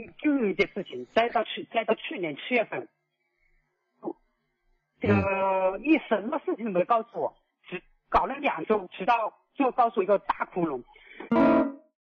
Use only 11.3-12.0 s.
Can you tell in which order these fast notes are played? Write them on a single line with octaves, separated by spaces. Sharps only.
A#3 E4 C#4 D#4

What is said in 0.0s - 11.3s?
就有一件事情，再到去再到去年七月份，这个一什么事情都没告诉我，只搞了两周，直到就告诉一个大窟窿，